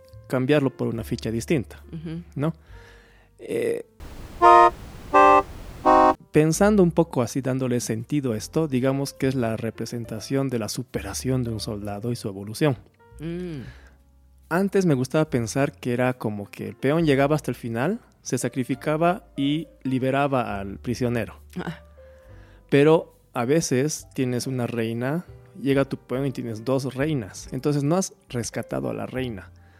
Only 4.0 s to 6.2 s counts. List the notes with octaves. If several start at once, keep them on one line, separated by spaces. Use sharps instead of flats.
F4 A#4 D#5
D4 G4 C5
C4 D#4 F#4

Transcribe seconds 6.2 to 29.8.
pensando un poco así, dándole sentido a esto, digamos que es la representación de la superación de un soldado y su evolución. mm, Antes me gustaba pensar que era como que el peón llegaba hasta el final, se sacrificaba y liberaba al prisionero. ah, Pero a veces tienes una reina, llega tu peón y tienes dos reinas. Entonces no has rescatado a la reina,